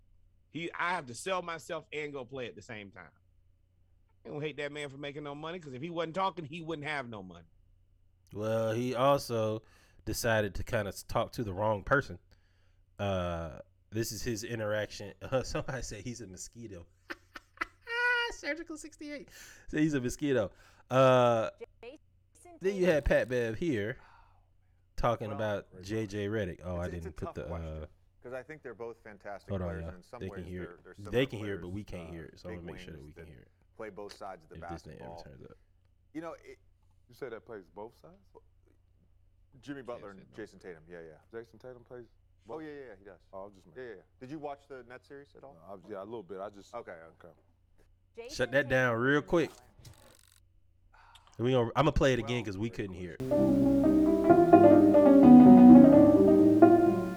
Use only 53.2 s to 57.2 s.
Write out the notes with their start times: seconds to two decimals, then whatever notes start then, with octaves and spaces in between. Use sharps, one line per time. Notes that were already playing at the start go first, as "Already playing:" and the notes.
Already playing: C3
53.31 D4
53.37 C2
53.48 C#4
53.60 C2
53.65 C#4
53.83 G3 D#4
54.06 G3 E4
54.24 E4
54.29 E3 F4
54.53 G#2 F4
54.64 D4
54.70 D#4
54.76 G3
54.94 G3 D4
55.05 C#4
55.23 D#2 B3
55.40 B3
55.46 F#3
55.57 B3
55.69 D#2
55.75 C#4
55.84 D#4
55.93 A2 D4
56.15 G3
56.28 D#4
56.39 A2
56.62 A2 F4
56.86 F#3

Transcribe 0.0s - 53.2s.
He I have to sell myself and go play at the same time. I don't hate that man for making no money because if he wasn't talking, he wouldn't have no money. Well, he also decided to kind of talk to the wrong person. Uh, this is his interaction. Uh, somebody said he's a mosquito. Surgical 68. So he's a mosquito. Uh, Jason then you had Pat Bev here talking Well, about JJ Redick. Oh, I It's- it's didn't put tough the. question, uh Because I think they're both fantastic Hold on, players, y'all. in some They ways can hear they're, it. they're They similar can hear it, but we can't uh, hear it. So I'm gonna make sure that we can that hear it. Play both sides of the If this thing basketball. ever turns up. You know, it, You said that plays both sides. Jimmy Butler and Jayson Jayson Tatum. Yeah, yeah. Jayson Tatum plays. Oh yeah, yeah, yeah, he does. Oh, I'll just. Yeah, yeah, yeah. Did you watch the net series at all? I, yeah, a little bit. I just. Okay, okay. Shut that down real quick. We gonna, I'm gonna play it again because we couldn't hear it.